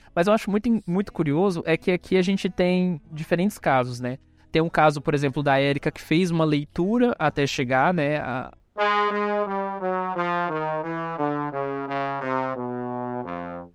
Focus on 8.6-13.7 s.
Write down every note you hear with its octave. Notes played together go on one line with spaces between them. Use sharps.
G#3
G#3
G3
F#3
F3
D#3
E3
D3
C#3
C#3
C3
B2
F2